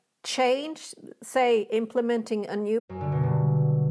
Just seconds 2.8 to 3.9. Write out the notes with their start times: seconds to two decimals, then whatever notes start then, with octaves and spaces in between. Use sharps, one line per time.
2.89 F#2
3.01 D3
3.12 B2
3.23 G2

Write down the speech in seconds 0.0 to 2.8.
change, say implementing a new